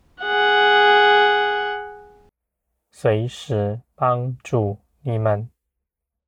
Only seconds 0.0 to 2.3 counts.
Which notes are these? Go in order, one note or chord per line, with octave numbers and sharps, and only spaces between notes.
G#4 F#5